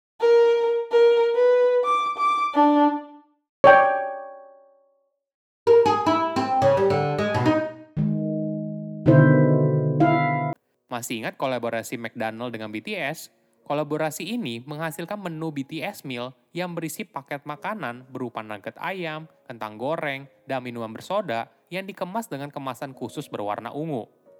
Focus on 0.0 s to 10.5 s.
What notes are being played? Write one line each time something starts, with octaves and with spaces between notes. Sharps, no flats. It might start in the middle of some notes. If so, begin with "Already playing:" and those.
A#4
A#4
B4
D6
D6
D4
C#5 D5 G5
A#4
G#4
E4
C4
C#3
G3
D3
G#3
B2
D#4
D#3 G#3
B2 D3 D#3 E4 C5
E4 F5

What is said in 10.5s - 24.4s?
Masih ingat kolaborasi McDonald dengan BTS? Kolaborasi ini menghasilkan menu BTS Meal yang berisi paket makanan berupa nugget ayam, kentang goreng, dan minuman bersoda yang dikemas dengan kemasan khusus berwarna ungu.